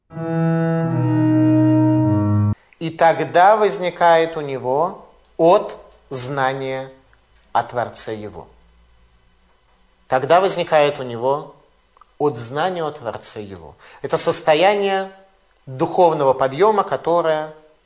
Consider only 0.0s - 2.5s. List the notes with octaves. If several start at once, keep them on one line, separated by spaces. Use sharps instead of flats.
E3
B2 D#4
G#2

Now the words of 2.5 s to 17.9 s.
и тогда возникает у него от знания о Творце его. Тогда возникает у него от знания о Творце его. Это состояние духовного подъема, которое